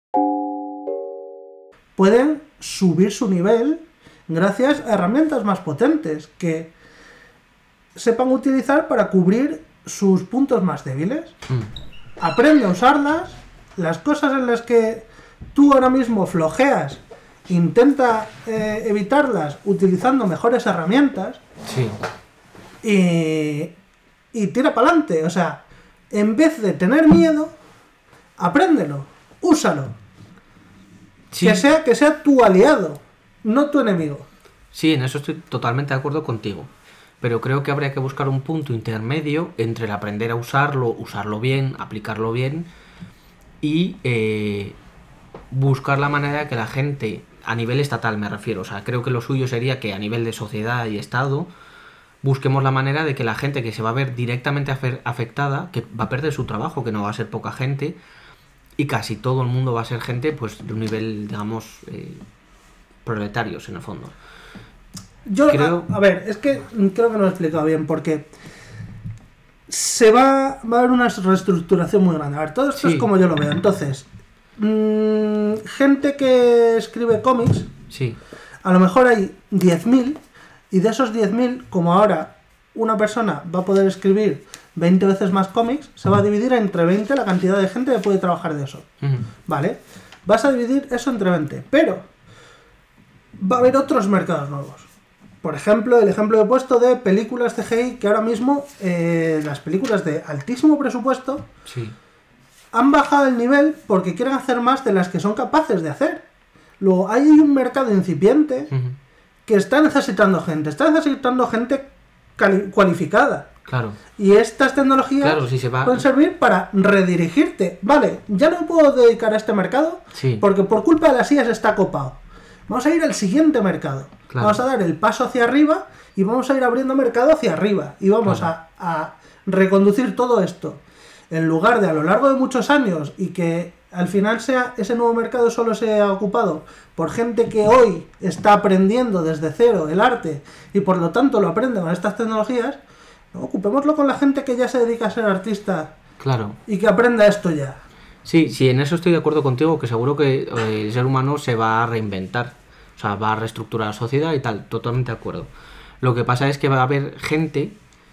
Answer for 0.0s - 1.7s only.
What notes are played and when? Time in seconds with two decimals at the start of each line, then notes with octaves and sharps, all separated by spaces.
0.14 D4 G4 C5 F#5 G#5
0.87 G4 A#4 C#5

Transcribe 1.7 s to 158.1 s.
pueden subir su nivel gracias a herramientas más potentes que sepan utilizar para cubrir sus puntos más débiles. Mm. Aprende a usarlas, las cosas en las que tú ahora mismo flojeas, intenta eh, evitarlas utilizando mejores herramientas Sí. y, y tira para adelante. O sea, en vez de tener miedo, apréndelo, úsalo. Sí. Que, sea, que sea tu aliado, no tu enemigo. Sí, en eso estoy totalmente de acuerdo contigo. Pero creo que habría que buscar un punto intermedio entre el aprender a usarlo, usarlo bien, aplicarlo bien y eh, buscar la manera de que la gente, a nivel estatal me refiero, o sea, creo que lo suyo sería que a nivel de sociedad y Estado busquemos la manera de que la gente que se va a ver directamente afe- afectada, que va a perder su trabajo, que no va a ser poca gente, y casi todo el mundo va a ser gente pues de un nivel, digamos, eh, proletarios en el fondo. Yo, Creo- a, a ver, es que creo que no lo he explicado bien, porque se va, va a haber una reestructuración muy grande. A ver, todo esto Sí. es como yo lo veo. Entonces, mm, gente que escribe cómics, Sí, a lo mejor hay 10.000, y de esos 10.000, como ahora una persona va a poder escribir 20 veces más cómics, se va a dividir entre 20 la cantidad de gente que puede trabajar de eso. ¿Vale? Vas a dividir eso entre 20, pero va a haber otros mercados nuevos. Por ejemplo, el ejemplo que he puesto de películas CGI, que ahora mismo eh, las películas de altísimo presupuesto sí, han bajado el nivel porque quieren hacer más de las que son capaces de hacer. Luego, hay un mercado incipiente que está necesitando gente, está necesitando gente cualificada. claro. Y estas tecnologías Claro, si se va- pueden servir para redirigirte. Vale, ya no puedo dedicar a este mercado Sí. porque por culpa de las IAS está copado. Vamos a ir al siguiente mercado. Claro. Vamos a dar el paso hacia arriba y vamos a ir abriendo mercado hacia arriba. Y vamos a reconducir todo esto. En lugar de a lo largo de muchos años y que al final sea ese nuevo mercado solo sea ocupado por gente que hoy está aprendiendo desde cero el arte y por lo tanto lo aprende con estas tecnologías, no, ocupémoslo con la gente que ya se dedica a ser artista Claro. y que aprenda esto ya. Sí, sí, en eso estoy de acuerdo contigo, que seguro que eh, el ser humano se va a reinventar, o sea, va a reestructurar la sociedad y tal, totalmente de acuerdo. Lo que pasa es que va a haber gente